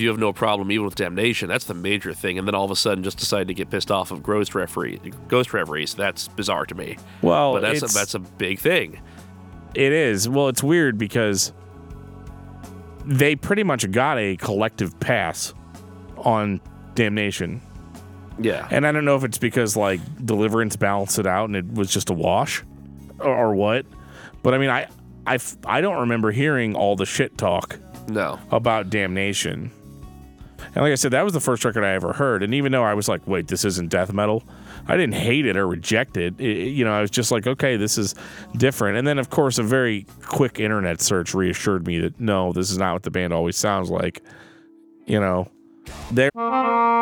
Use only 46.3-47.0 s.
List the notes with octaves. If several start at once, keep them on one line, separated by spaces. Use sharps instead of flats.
A#3
C4
A#3